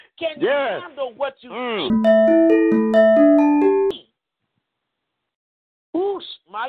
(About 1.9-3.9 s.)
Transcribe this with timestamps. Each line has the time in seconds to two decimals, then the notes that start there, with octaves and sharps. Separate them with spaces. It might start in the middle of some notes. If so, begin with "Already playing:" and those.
Already playing: A3
2.04 E5
2.28 E4
2.50 A4
2.72 A3
2.94 E5
3.17 D4
3.39 A5
3.62 G4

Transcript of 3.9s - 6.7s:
see? Oosh, my.